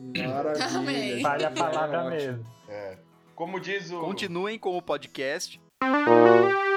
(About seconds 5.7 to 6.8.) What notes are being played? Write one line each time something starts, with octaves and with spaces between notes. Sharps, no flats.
C4
D4
A#2 D#4
F#4
G4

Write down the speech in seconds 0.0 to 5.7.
Maravilha. Amém. Fale a é palavra ótimo. mesmo. É. Como diz o. Continuem com o podcast.